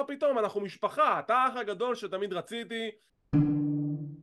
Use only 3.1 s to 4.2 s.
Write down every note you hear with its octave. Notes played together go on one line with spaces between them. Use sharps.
D3 E3 D4